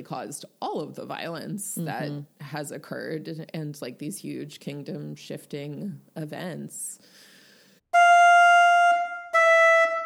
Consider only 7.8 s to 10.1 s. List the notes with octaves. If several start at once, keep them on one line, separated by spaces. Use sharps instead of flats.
F5
E5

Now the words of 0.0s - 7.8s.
caused all of the violence mm-hmm. that has occurred and like these huge kingdom shifting events.